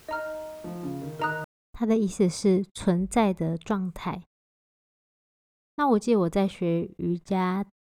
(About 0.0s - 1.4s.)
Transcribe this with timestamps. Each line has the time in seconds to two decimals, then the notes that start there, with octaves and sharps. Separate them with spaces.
0.08 D#4 D#5 A#5 F6
0.64 F3
0.83 C#3
1.02 D#3
1.19 D#3 A#4 D#5 A#5 D#6 F#6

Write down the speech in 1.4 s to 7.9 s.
它的意思是存在的状态。那我记得我在学瑜伽